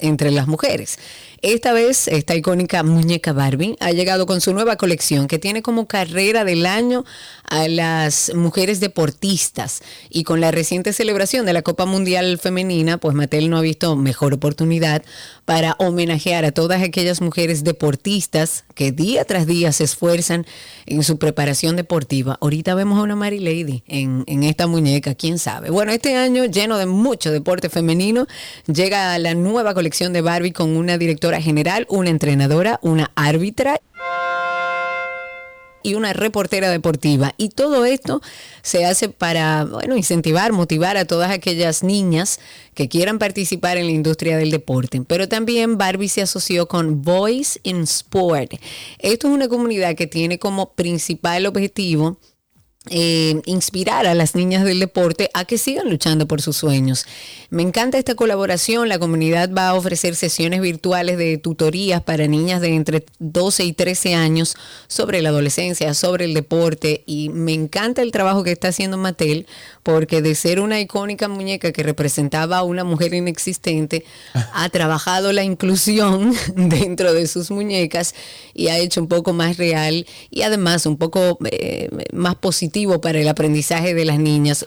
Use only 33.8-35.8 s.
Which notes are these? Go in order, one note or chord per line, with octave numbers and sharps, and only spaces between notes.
C5 F5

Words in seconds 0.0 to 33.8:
entre las mujeres. Esta vez, esta icónica muñeca Barbie ha llegado con su nueva colección que tiene como carrera del año a las mujeres deportistas. Y con la reciente celebración de la Copa Mundial Femenina, pues Mattel no ha visto mejor oportunidad para homenajear a todas aquellas mujeres deportistas que día tras día se esfuerzan en su preparación deportiva. Ahorita vemos a una Mary Lady en, en esta muñeca, quién sabe. Bueno, este año lleno de mucho deporte femenino, llega la nueva colección de Barbie con una directora general, una entrenadora, una árbitra